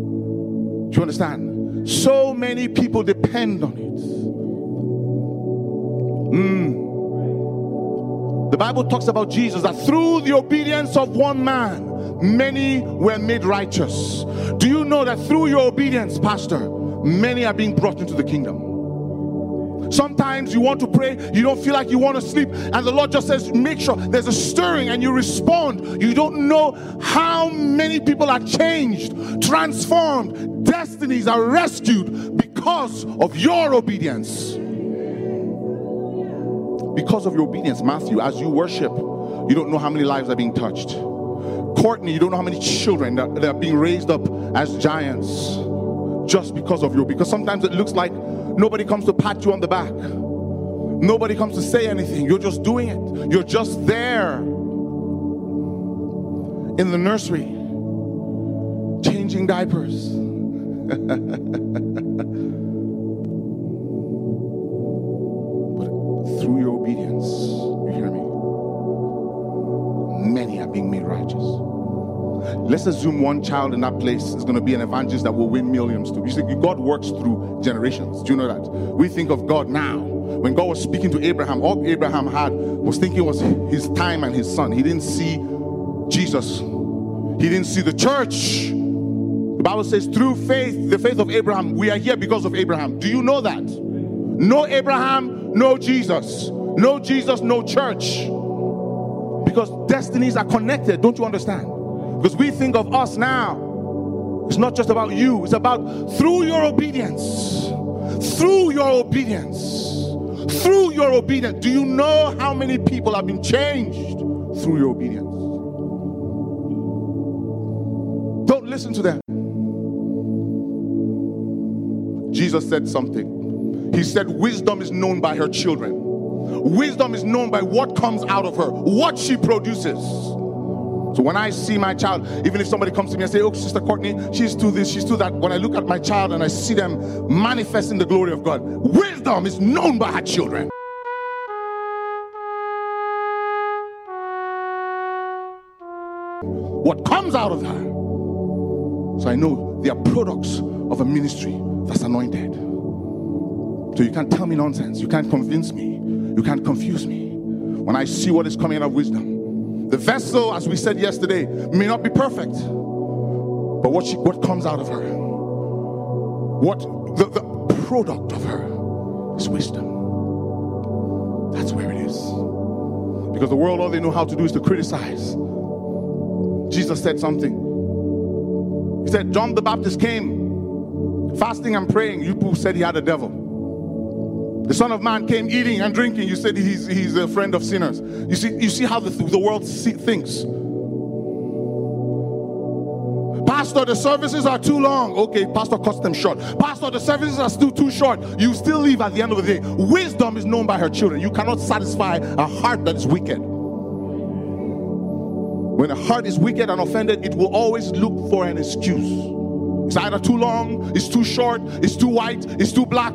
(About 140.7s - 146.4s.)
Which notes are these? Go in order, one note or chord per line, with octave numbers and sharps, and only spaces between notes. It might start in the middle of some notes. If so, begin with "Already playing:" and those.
Already playing: B4
B4
G#4
G#4
F#4
F4